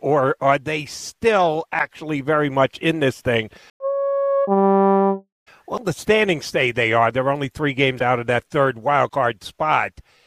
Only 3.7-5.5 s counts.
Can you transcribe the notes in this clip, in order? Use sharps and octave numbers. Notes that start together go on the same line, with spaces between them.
C#5
G3